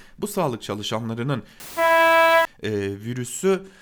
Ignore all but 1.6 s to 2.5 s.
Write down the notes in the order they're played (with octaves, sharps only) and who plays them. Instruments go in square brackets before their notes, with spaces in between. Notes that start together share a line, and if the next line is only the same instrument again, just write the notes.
[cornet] E4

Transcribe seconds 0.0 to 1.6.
bu sağlık çalışanlarının